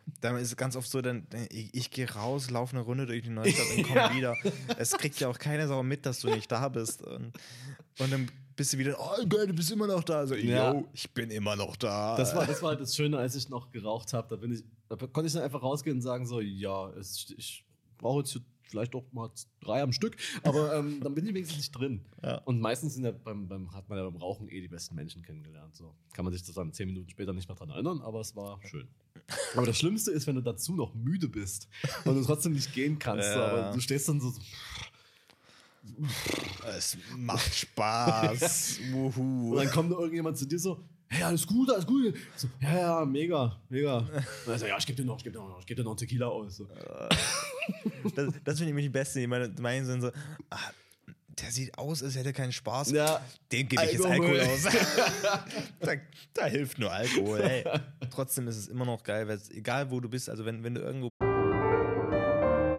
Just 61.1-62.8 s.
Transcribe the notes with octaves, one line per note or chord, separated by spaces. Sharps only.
A1 G4
G2 D#3
A1 G4
A4
G2 D#3
A#4
A1
G2 D#3
A1 D5
G2 D#3
D#2 C5
D#3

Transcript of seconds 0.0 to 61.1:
dann ist es ganz oft so, dann ich, ich gehe raus, laufe eine Runde durch die Neustadt und komme wieder. Es kriegt ja auch keiner Sau mit, dass du nicht da bist. Und, und dann bist du wieder, oh geil, du bist immer noch da. So, Ja. yo, ich bin immer noch da. Das war, das war halt das Schöne, als ich noch geraucht habe. Da, bin ich, da konnte ich dann einfach rausgehen und sagen: So, ja, es, ich brauche jetzt vielleicht auch mal drei am Stück, aber ähm, dann bin ich wenigstens nicht drin. Ja. Und meistens sind ja beim, beim, hat man ja beim Rauchen eh die besten Menschen kennengelernt. So. Kann man sich das dann zehn Minuten später nicht mehr dran erinnern, aber es war schön. Aber das Schlimmste ist, wenn du dazu noch müde bist und du trotzdem nicht gehen kannst. Ja. aber du stehst dann so, so es macht Spaß. Wuhu. Und dann kommt irgendjemand zu dir so, hey, alles gut, alles gut. So, ja, ja, mega, mega. Und dann so, ja, ich gebe dir noch, ich gebe dir noch, ich gebe dir noch einen Tequila aus. So. Das, das finde ich immer die Besten, die meine, meinen sind so, ah, der sieht aus, als hätte er keinen Spaß. Ja. Dem gebe ich jetzt Alkohol. Aus. da, da hilft nur Alkohol. Ey. Trotzdem ist es immer noch geil, weil es, egal wo du bist, also wenn, wenn du irgendwo